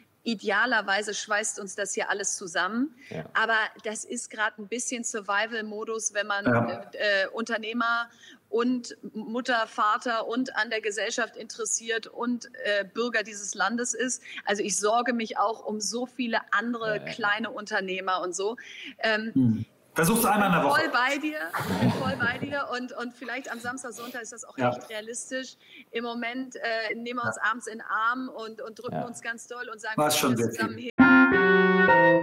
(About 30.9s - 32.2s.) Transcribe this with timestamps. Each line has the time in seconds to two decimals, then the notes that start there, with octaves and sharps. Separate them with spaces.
31.00 C4 F4 A#5 G6
31.32 F#3 F#4 G4
31.88 E3 C5 A#5